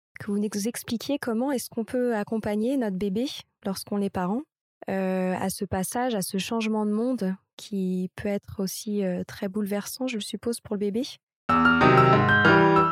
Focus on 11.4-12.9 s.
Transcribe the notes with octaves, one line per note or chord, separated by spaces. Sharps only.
E2 E6
F6
C3 D#3 F#3 D#6
E6
G#2
G6
E3 G3 F6
E6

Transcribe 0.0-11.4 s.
que vous nous expliquiez comment est-ce qu'on peut accompagner notre bébé lorsqu'on est parent euh, à ce passage, à ce changement de monde qui peut être aussi euh, très bouleversant, je suppose, pour le bébé.